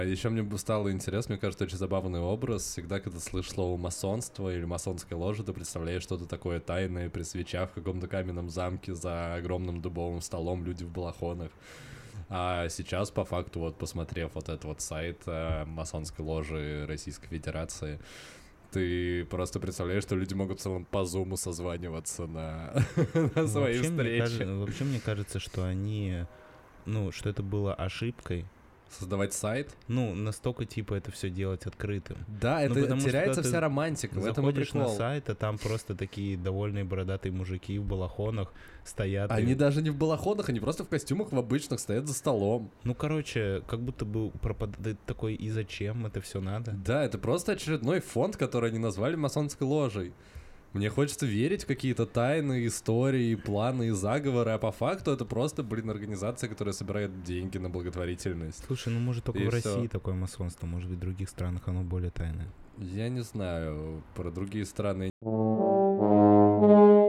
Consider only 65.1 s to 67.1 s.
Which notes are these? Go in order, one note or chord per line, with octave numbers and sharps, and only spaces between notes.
A2
G3
G#2
G#3